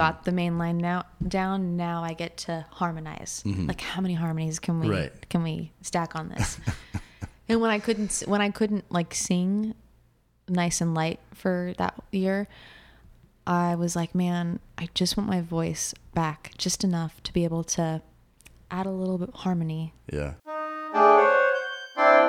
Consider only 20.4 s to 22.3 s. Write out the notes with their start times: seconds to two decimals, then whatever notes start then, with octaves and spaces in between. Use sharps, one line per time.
20.47 D#4
20.94 A3 D4 G#4 D5 G5 A5
21.16 C5 C#5 F#5
21.54 G6
21.97 C4 D4 E4 D5 G5 C6